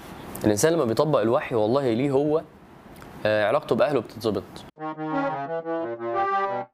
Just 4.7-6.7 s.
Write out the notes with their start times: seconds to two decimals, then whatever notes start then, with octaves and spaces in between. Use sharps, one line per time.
4.79 D#3
4.96 D#3
5.13 C#4
5.30 C#3
5.46 E3
5.63 E3
5.80 A#2
5.97 A#2
6.14 G4
6.31 G3
6.48 B2